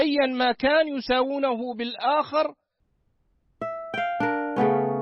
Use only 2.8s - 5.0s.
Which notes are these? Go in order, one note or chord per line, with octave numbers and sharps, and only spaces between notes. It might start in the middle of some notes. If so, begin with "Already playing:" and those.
E5
F5 G5
D4 A#4
C#3 A3 B3 C#4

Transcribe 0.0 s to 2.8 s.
أيا ما كان يساوونه بالآخر